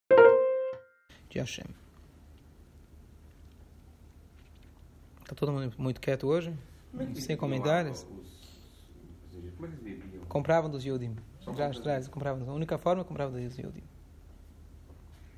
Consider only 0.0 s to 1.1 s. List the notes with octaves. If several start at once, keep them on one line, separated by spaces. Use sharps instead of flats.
C5
A#4
C5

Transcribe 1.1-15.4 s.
de Hashem. Está todo mundo muito quieto hoje? É Sem comentários? Como é eles? Compravam dos Yudim. Já atrás, compravam. A única forma, compravam dos Yudim.